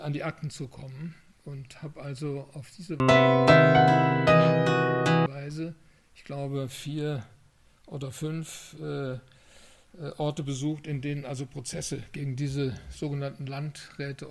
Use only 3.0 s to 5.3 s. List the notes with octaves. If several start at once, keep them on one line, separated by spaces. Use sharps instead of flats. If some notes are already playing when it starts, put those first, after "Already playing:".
Already playing: C3
B3 E5
D#3 E5
F#5
E4
E3 D#5
F#4
E3